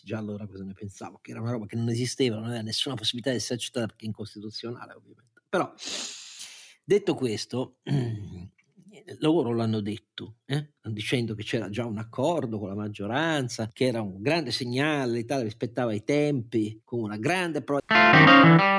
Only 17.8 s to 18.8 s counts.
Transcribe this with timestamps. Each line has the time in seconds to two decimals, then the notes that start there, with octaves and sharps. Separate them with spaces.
17.91 A3 F4
18.13 F#2 D#3 C4 D#4 G4
18.27 C#4 D#4 C5 D#5 F5
18.43 D3 E3
18.59 G3